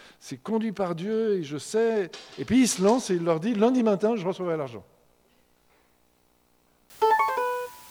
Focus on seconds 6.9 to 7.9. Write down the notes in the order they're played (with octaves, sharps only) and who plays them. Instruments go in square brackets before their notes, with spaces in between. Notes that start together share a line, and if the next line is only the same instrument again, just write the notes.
[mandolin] A4
A5
C#6
C5
B4